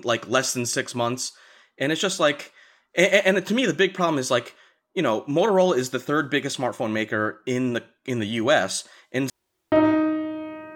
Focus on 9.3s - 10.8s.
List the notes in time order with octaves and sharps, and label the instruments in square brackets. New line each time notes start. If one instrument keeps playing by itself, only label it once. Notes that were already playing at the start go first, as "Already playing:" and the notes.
[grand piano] D#4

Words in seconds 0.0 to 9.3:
like less than 6 months. And it's just like and, and to me the big problem is like you know Motorola is the third biggest smartphone maker in the in the US and